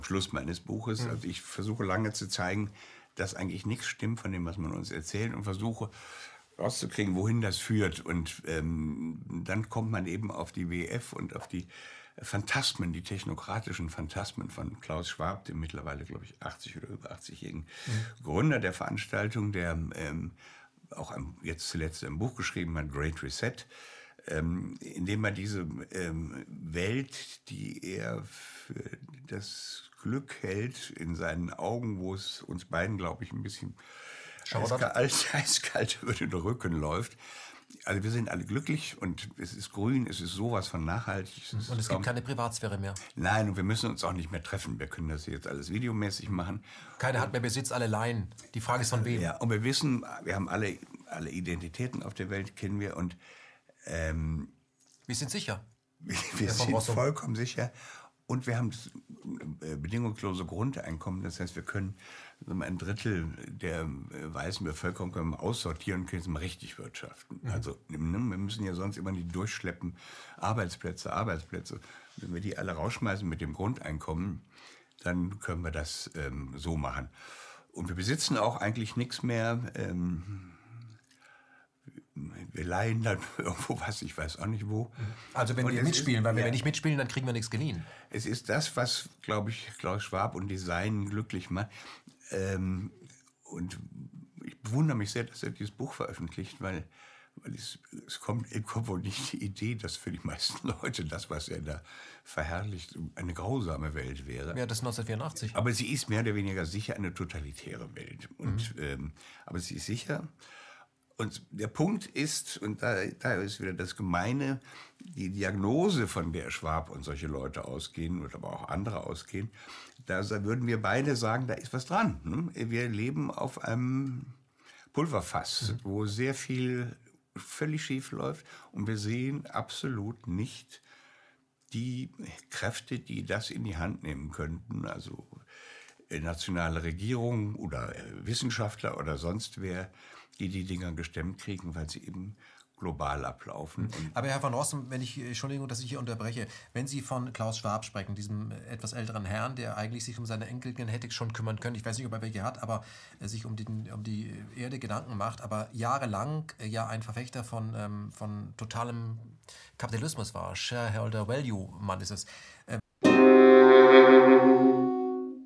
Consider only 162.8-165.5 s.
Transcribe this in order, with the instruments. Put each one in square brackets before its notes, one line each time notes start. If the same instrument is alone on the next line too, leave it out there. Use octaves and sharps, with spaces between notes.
[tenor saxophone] C3 [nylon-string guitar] C4 D#4 [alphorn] F#4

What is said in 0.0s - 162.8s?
Schluss meines Buches. Mhm. Also ich versuche lange zu zeigen, dass eigentlich nichts stimmt von dem, was man uns erzählt und versuche rauszukriegen, wohin das führt. Und ähm, dann kommt man eben auf die WF und auf die Phantasmen, die technokratischen Phantasmen von Klaus Schwab, dem mittlerweile, glaube ich, 80 oder über 80-jährigen mhm. Gründer der Veranstaltung, der ähm, auch jetzt zuletzt ein Buch geschrieben hat, Great Reset, ähm, in dem er diese ähm, Welt, die er für das Glück hält, in seinen Augen, wo es uns beiden, glaube ich, ein bisschen eiskalt, eiskalt über den Rücken läuft. Also wir sind alle glücklich und es ist grün, es ist sowas von nachhaltig. Es und es gibt keine Privatsphäre mehr. Nein, und wir müssen uns auch nicht mehr treffen. Wir können das jetzt alles videomäßig machen. Keiner hat mehr Besitz, alle Laien. Die Frage ist von wem. Ja, und wir wissen, wir haben alle, alle Identitäten auf der Welt, kennen wir und ähm, wir sind sicher. Wir, wir sind vollkommen sicher. Und wir haben das äh, bedingungslose Grundeinkommen. Das heißt, wir können ein Drittel der äh, weißen Bevölkerung können wir aussortieren und können richtig wirtschaften. Mhm. Also ne, wir müssen ja sonst immer nicht durchschleppen, Arbeitsplätze, Arbeitsplätze. Wenn wir die alle rausschmeißen mit dem Grundeinkommen, dann können wir das ähm, so machen. Und wir besitzen auch eigentlich nichts mehr. Ähm, wir leihen dann irgendwo was, ich weiß auch nicht wo. Also wenn und wir mitspielen, ist, weil wenn ja, wir nicht mitspielen, dann kriegen wir nichts geliehen. Es ist das, was, glaube ich, Klaus Schwab und Design glücklich macht. Ähm, und ich bewundere mich sehr, dass er dieses Buch veröffentlicht, weil, weil es, es kommt, es kommt wohl nicht die Idee, dass für die meisten Leute das, was er da verherrlicht, eine grausame Welt wäre. Ja, das ist 1984. Aber sie ist mehr oder weniger sicher eine totalitäre Welt. Und, mhm. ähm, aber sie ist sicher. Und der Punkt ist, und da, da ist wieder das Gemeine, die Diagnose, von der Schwab und solche Leute ausgehen, oder aber auch andere ausgehen, da würden wir beide sagen, da ist was dran. Ne? Wir leben auf einem Pulverfass, mhm. wo sehr viel völlig schief läuft und wir sehen absolut nicht die Kräfte, die das in die Hand nehmen könnten. Also äh, nationale Regierung oder äh, Wissenschaftler oder sonst wer, die die Dinger gestemmt kriegen, weil sie eben global ablaufen. Aber Herr van Rossum, wenn ich, Entschuldigung, dass ich hier unterbreche, wenn Sie von Klaus Schwab sprechen, diesem etwas älteren Herrn, der eigentlich sich um seine Enkelkinder hätte schon kümmern können, ich weiß nicht, ob er welche hat, aber sich um, den, um die Erde Gedanken macht, aber jahrelang ja ein Verfechter von, ähm, von totalem Kapitalismus war, Shareholder Value Mann ist es. Äh,